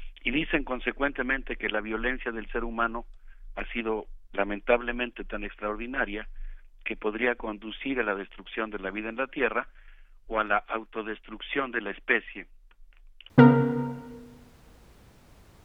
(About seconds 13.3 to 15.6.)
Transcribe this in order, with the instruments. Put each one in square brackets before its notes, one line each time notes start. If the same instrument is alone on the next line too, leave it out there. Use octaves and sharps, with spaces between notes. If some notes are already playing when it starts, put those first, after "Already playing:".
[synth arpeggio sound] C#3 B3 A#4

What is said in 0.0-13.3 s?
y dicen consecuentemente que la violencia del ser humano ha sido lamentablemente tan extraordinaria que podría conducir a la destrucción de la vida en la Tierra o a la autodestrucción de la especie.